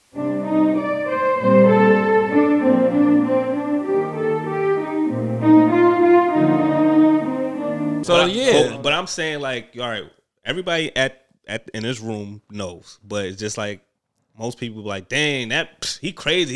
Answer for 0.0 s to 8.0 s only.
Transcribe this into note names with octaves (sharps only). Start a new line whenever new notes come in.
C3 G3 C4 D4
D#4
D5
C5
A#2 G3 C4 C5
A4
D4
A#2 F3 A#3 C4
D4
C4
D4
D#3 A#3 G4
A4
G4
D#4
A#2 A3 C4
D#4
F4
F4
D3 F3 A#3 D#4
C4
D#3 A#3 D4